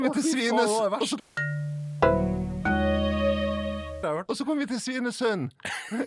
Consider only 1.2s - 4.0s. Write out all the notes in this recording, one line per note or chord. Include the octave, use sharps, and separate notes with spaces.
D3 A#6
D#1 F#3 E4 B4 C5
D#2 G#3 F4 C#5 D#5